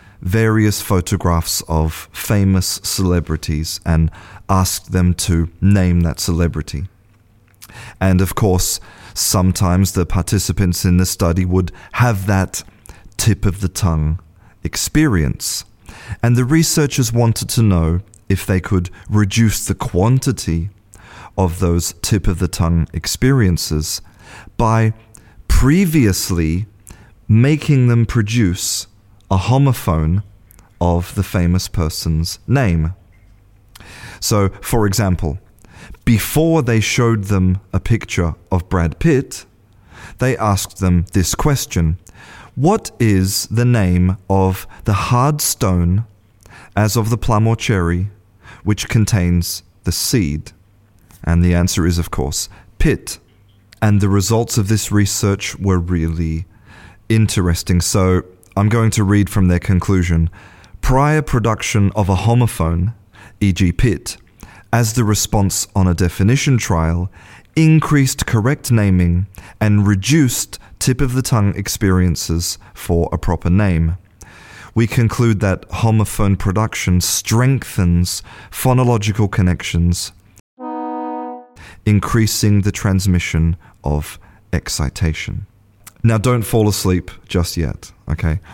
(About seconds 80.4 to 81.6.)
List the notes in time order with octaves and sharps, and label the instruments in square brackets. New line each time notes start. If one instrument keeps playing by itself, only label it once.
[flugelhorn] B3 [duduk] D#4